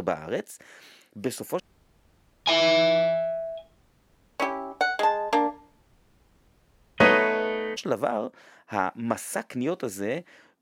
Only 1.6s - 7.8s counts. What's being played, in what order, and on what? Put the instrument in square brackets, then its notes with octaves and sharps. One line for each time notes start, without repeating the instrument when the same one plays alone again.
[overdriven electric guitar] E5 G#5
[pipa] C#4 E4 G4
F#5
G#3 A5
A#3 D4
[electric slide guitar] A3 B4 D#5 [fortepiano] B3 D#4 C#5